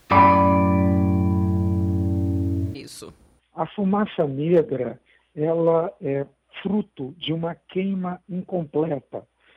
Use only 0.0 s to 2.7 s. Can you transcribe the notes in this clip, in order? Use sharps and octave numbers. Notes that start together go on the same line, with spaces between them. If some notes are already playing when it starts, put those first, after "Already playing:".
F#2 A2 D5 B5